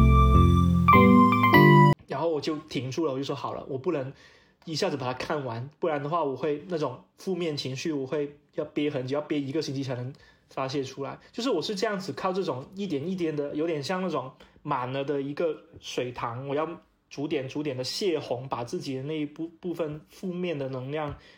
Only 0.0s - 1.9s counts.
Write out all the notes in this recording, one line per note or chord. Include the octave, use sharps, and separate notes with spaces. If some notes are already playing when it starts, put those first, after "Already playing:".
Already playing: C2 C3 F3 A3 D6
F2 C3 F3
D6
A2 G3 B3 C6
D6
C6
D3 G3 D4 F4 B5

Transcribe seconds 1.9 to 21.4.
然后我就停住了，我就说好了，我不能一下子把它看完，不然的话我会那种负面情绪，我会要憋很久，要憋一个星期才能发泄出来。就是我是这样子靠这种一点一点的，有点像那种满了的一个水塘，我要逐点逐点的泄洪，把自己的那一部部分负面的能量